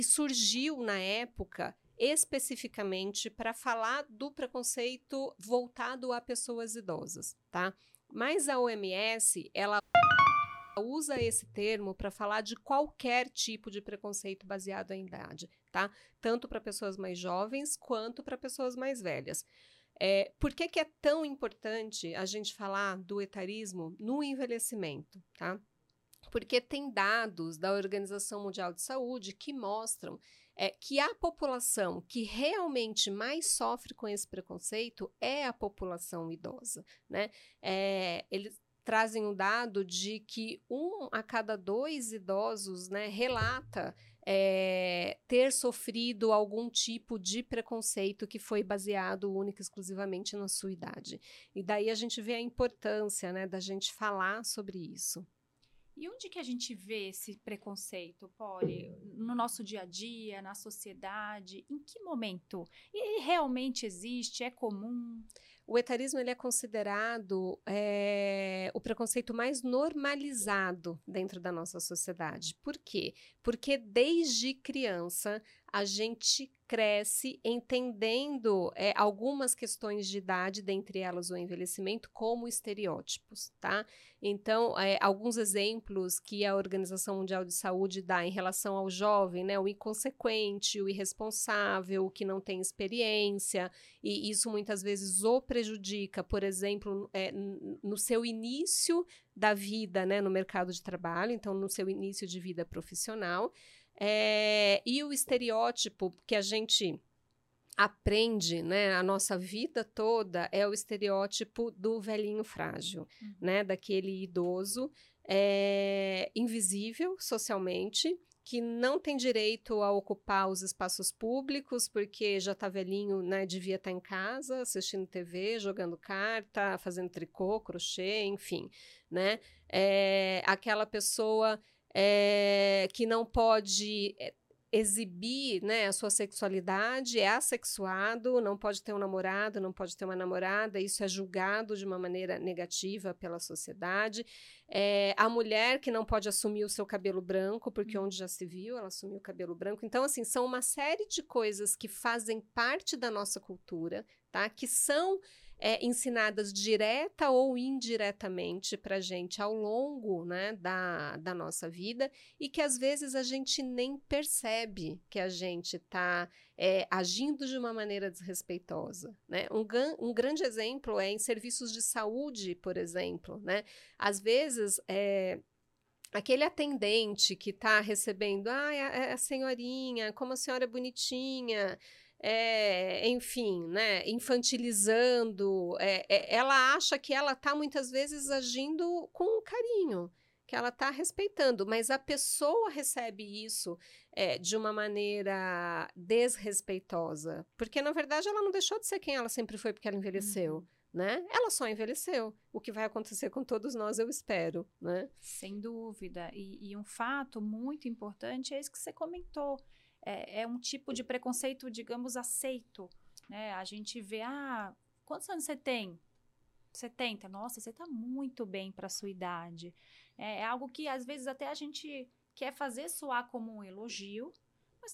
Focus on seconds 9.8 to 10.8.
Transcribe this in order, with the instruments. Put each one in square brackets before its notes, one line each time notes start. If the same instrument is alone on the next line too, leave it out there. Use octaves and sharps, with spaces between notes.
[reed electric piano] F5
D#6
F#6
C#6
D6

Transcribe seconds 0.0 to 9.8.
surgiu na época especificamente para falar do preconceito voltado a pessoas idosas, tá? Mas a OMS, ela